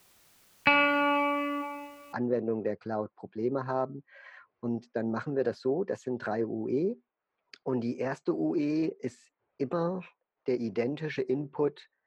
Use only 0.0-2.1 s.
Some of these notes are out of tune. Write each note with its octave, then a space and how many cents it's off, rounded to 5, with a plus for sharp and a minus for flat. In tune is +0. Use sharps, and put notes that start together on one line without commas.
D4 -35